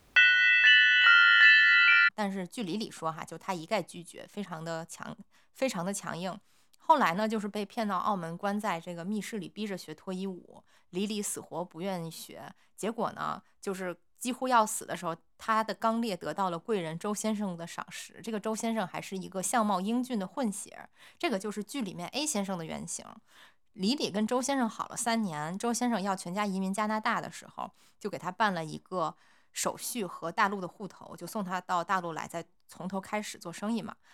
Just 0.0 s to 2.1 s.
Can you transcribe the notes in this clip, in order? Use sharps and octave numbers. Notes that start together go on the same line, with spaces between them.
F#6 A#6 B6 E7 G7
A6 B6 E7 F#7
F6 A#6 F#7
A6 B6 E7
A#6 D7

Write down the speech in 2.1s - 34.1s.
但是据李李说哈，就他一概拒绝，非常的强，非常的强硬。后来呢，就是被骗到澳门，关在这个密室里，逼着学脱衣舞。李李死活不愿意学，结果呢，就是。几乎要死的时候，他的刚烈得到了贵人周先生的赏识。这个周先生还是一个相貌英俊的混血，这个就是剧里面 A 先生的原型。李李跟周先生好了三年，周先生要全家移民加拿大的时候，就给他办了一个手续和大陆的户头，就送他到大陆来，再从头开始做生意嘛。